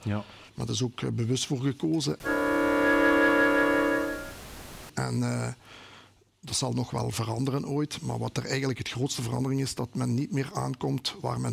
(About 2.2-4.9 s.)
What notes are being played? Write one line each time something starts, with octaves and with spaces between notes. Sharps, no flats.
C2 D4 E4 C#5 D#5 F6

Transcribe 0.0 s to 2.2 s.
Ja. Maar dat is ook bewust voor gekozen.